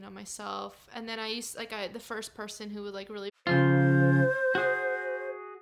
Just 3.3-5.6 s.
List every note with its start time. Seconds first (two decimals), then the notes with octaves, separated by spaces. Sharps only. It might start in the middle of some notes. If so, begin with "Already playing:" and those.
3.47 C#3 F3 F4 C5
4.55 F#4 G#4